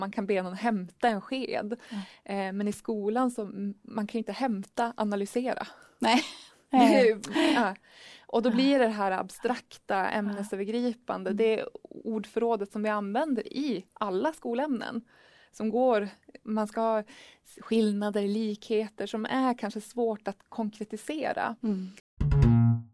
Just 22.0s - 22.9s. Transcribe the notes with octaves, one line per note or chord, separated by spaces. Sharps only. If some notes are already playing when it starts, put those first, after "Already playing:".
D3
C#3
A#2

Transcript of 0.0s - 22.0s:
Man kan be någon hämta en sked. Ja. Eh, men i skolan så man kan inte hämta, analysera. Nej. Det, ja. Och då blir det här abstrakta, ämnesövergripande, mm. det ordförrådet som vi använder i alla skolämnen. Som går, man ska ha skillnader, likheter som är kanske svårt att konkretisera. Mm.